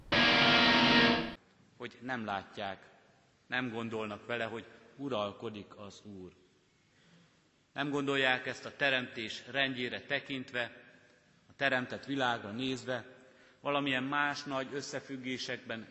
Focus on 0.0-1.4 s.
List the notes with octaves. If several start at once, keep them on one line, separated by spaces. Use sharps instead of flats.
E2 A#3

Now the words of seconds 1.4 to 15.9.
hogy nem látják, nem gondolnak vele, hogy uralkodik az Úr. Nem gondolják ezt a teremtés rendjére tekintve, a teremtett világra nézve, valamilyen más nagy összefüggésekben